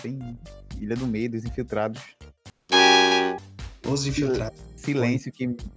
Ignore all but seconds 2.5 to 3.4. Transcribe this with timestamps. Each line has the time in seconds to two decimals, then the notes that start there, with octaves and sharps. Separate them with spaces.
2.72 F#2 G4 G#5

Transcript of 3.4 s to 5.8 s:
Os infiltrados. Silêncio, que